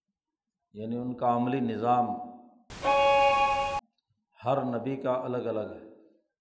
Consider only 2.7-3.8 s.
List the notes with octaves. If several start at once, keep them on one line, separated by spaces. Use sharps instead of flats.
C#5 G#5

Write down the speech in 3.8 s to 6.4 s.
ہر نبی کا الگ الگ ہے۔